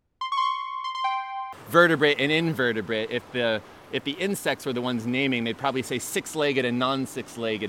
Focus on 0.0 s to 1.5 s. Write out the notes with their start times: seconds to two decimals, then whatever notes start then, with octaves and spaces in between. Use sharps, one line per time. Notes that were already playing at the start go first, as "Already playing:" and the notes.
0.21 C6
0.32 C#6
0.37 C6
0.42 C#6
0.84 C6
0.95 C6
1.04 G5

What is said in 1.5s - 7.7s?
vertebrate and invertebrate. If the if the insects were the ones naming, they'd probably say six-legged and non-six-legged